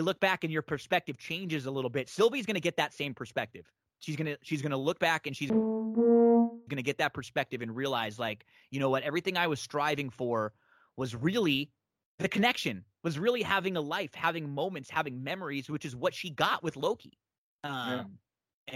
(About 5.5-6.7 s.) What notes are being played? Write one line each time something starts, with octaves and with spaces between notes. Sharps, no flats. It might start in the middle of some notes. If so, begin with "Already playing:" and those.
Already playing: A3
A#3